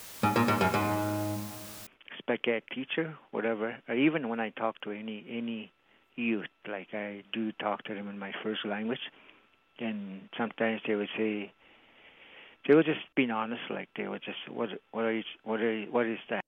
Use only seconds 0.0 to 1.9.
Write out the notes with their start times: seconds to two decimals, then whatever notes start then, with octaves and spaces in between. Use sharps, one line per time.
0.23 G#2
0.36 A#2
0.48 G#2
0.61 F#2
0.74 G#2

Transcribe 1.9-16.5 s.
spec ed teacher, whatever, or even when I talk to any any youth, like I do talk to them in my first language, and sometimes they would say, they were just being honest. Like they were just what what are you, what are you, what is that?